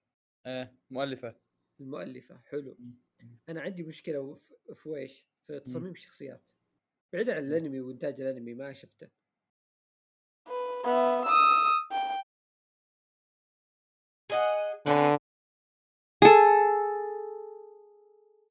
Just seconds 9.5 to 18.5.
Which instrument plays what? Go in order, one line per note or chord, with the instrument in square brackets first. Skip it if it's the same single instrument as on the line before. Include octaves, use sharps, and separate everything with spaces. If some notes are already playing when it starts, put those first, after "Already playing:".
[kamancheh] B4
B3 E5
D#6 E6
G5
[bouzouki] G#4 D#5 F#5
[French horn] D3 [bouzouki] C4 C#4 B4
[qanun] G#4 A4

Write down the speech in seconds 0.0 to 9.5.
إيه مؤلفة. المؤلفة. حلو. مم. أنا عندي مشكلة في, ويش؟ في تصاميم الشخصيات. بعيدا عن الأنمي وإنتاج الأنمي ما شفته.